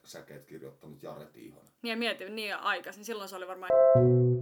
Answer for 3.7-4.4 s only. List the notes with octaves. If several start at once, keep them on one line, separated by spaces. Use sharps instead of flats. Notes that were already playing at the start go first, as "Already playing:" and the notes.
Already playing: C5 E5
B2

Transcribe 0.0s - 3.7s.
säkeet kirjoittanut Jare Tiihonen. Niin ja mietin niin aikaisin, silloin se oli varmaan